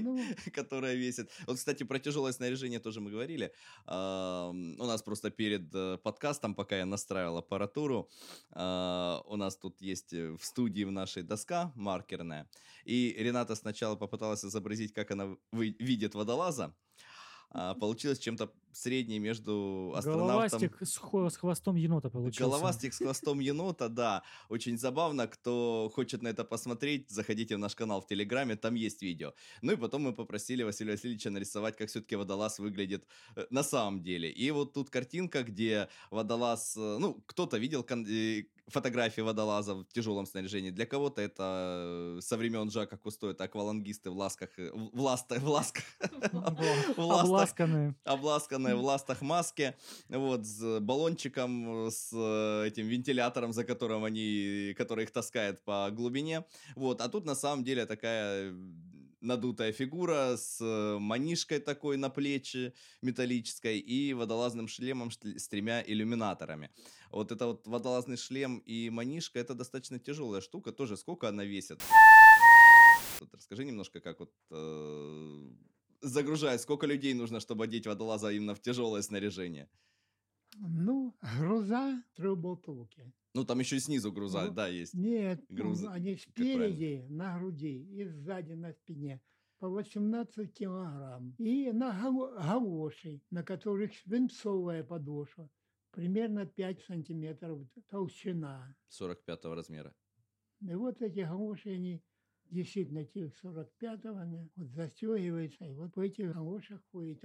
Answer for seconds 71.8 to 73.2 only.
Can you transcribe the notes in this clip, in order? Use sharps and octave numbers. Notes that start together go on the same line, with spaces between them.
A5
A#5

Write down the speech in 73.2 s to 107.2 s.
Вот расскажи немножко, как вот э, загружает, сколько людей нужно, чтобы одеть водолаза именно в тяжелое снаряжение? Ну, груза трехболтовки. Ну, там еще и снизу груза, Ну, да, есть. Нет, Грузы, ну, они спереди на груди и сзади на спине по 18 килограмм. И на гало- галоши, на которых свинцовая подошва, примерно 5 сантиметров толщина. 45 размера. И вот эти галоши, они действительно тех 45-го, они вот застегиваются, и вот в этих галошах ходят.